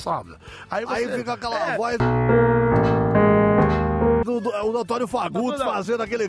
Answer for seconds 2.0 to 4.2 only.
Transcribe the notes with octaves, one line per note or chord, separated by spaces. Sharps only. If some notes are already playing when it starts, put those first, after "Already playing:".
Already playing: B1
A#3
A1
G#3
D#2
A#3